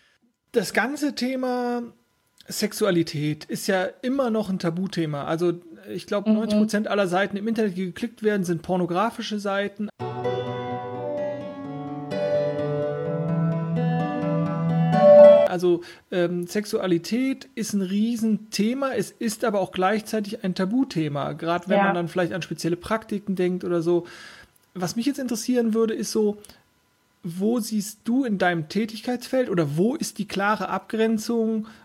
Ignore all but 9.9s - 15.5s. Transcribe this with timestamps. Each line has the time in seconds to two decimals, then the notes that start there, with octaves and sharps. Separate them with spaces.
10.00 B2 F#4 A4
10.24 B2 G4 B4
10.46 B2
10.71 B2
10.94 D4
11.17 C#4
11.41 C#4
11.64 D3
11.87 D3
12.11 C#4 B4 D5
12.34 D3
12.59 D3
12.82 D3
13.05 E3
13.28 E3
13.52 E3
13.76 B3
14.00 D4
14.22 E3
14.46 E3
14.69 B3
14.92 A3 D5 F#5
15.16 A3 A5
15.24 E5 G5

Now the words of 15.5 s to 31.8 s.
Also ähm, Sexualität ist ein Riesenthema. Es ist aber auch gleichzeitig ein Tabuthema. Gerade wenn ja. man dann vielleicht an spezielle Praktiken denkt oder so. Was mich jetzt interessieren würde, ist so, wo siehst du in deinem Tätigkeitsfeld oder wo ist die klare Abgrenzung